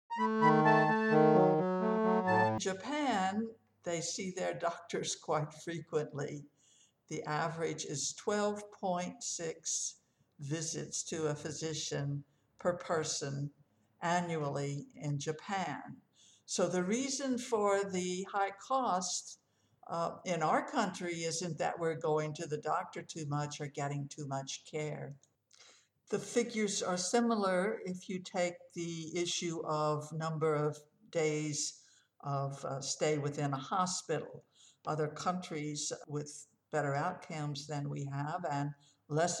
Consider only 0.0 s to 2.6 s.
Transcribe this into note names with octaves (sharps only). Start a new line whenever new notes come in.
A#5
A3 B5
D#3 B5
A3 A5
A3
D#3
F#3
F#3
A3
F#3
A2 A5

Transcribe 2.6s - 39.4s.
Japan, they see their doctors quite frequently. The average is 12.6 visits to a physician per person annually in Japan. So the reason for the high cost uh, in our country isn't that we're going to the doctor too much or getting too much care. The figures are similar if you take the issue of number of days of uh, stay within a hospital. Other countries with better outcomes than we have and less